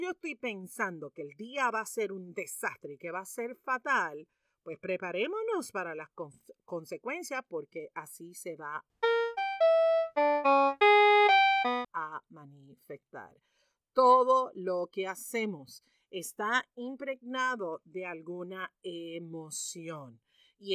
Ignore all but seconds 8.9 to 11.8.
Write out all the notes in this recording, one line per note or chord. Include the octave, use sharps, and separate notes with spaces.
A#4
G5
E5
D4
C#4
G#4
G5
B3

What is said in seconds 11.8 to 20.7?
a manifestar. Todo lo que hacemos está impregnado de alguna emoción. Y